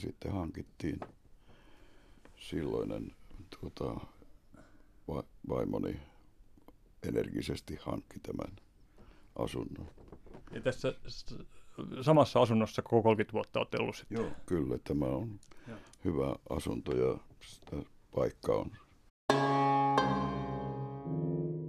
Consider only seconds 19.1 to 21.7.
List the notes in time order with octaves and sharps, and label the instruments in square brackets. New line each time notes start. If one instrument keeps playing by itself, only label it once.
[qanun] C#3 [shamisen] E4
[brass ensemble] C2 [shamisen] C5
[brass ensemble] C2 F2 D#3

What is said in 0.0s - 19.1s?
sitten hankittiin silloinen tuota, va, vaimoni energisesti hankki tämän asunnon. Ja tässä samassa asunnossa koko 30 vuotta olette ollut sitten. Joo, kyllä tämä on Joo. hyvä asunto ja sitä paikka on